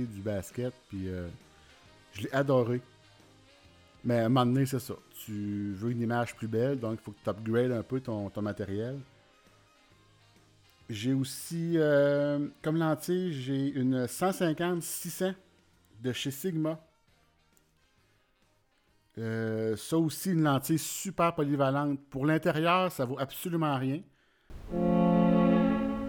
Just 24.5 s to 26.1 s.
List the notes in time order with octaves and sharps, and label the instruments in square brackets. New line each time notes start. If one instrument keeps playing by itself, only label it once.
[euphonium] F3 [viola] A3 C#4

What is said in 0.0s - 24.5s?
du basket. Puis euh, je l'ai adoré. Mais à un moment donné, c'est ça. Tu veux une image plus belle, donc il faut que tu upgrades un peu ton, ton matériel. J'ai aussi, euh, comme lentille, j'ai une 150-600 de chez Sigma. Ça aussi, une lentille super polyvalente. Pour l'intérieur, ça vaut absolument rien.